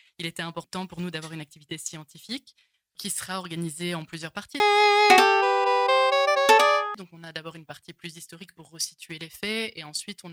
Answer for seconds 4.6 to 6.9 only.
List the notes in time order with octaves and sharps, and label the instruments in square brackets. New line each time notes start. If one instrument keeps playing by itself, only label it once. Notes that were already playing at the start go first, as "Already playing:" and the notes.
Already playing: [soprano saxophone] G#4
[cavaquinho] F#4
[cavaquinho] G4 [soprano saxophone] A4
[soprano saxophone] B4
B4
C5
C#5
D5
C#5
[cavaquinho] A4
[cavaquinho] G#4 [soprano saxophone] D5